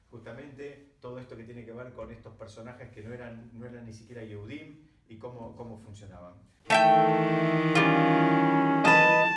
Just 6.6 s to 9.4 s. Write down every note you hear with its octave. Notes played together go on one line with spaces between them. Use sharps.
D#3 E3 A3 E5 G5
G3 C#4 F4
B4 D#5 A5